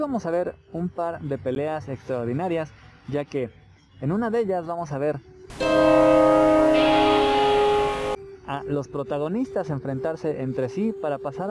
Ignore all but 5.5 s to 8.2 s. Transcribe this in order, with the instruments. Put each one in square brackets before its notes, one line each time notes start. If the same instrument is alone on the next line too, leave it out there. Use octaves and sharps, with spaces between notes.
[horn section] C#3 [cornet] D#4 [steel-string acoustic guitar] C5 E5
[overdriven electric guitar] C4 G#4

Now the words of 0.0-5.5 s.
vamos a ver un par de peleas extraordinarias, ya que en una de ellas vamos a ver